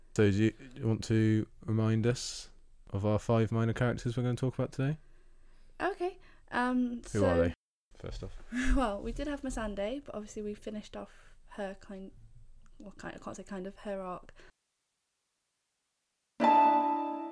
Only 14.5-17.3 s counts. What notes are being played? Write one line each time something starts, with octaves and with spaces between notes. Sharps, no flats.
D4 E4 D#5 A5